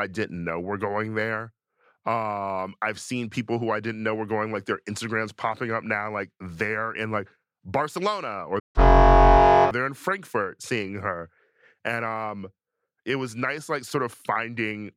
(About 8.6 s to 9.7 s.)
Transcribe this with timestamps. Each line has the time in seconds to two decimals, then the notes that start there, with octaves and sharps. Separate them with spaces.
8.77 F1 F#2 C#3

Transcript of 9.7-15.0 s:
they're in Frankfurt seeing her. And um it was nice like sort of finding